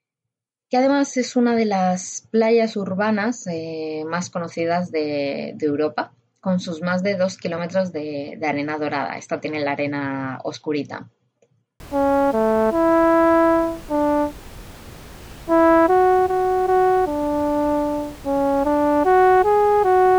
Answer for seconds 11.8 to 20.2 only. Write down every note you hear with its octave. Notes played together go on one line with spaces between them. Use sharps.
C#4
A3
E4
D4
E4
F#4
F#4
F#4
D4
C#4
D4
F#4
G#4
F#4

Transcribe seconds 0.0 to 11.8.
Que además es una de las playas urbanas eh, más conocidas de, Europa, con sus más de dos kilómetros de, de arena dorada. Esta tiene la arena oscurita.